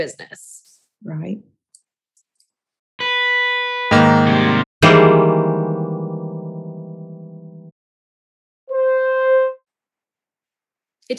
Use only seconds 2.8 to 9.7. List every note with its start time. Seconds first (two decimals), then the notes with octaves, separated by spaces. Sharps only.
3.00 B4
3.91 G#2 D#3 A#3
4.27 C3 G3
4.82 D#3 E3 G3 G#3 A#3 C5
8.70 C5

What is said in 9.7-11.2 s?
It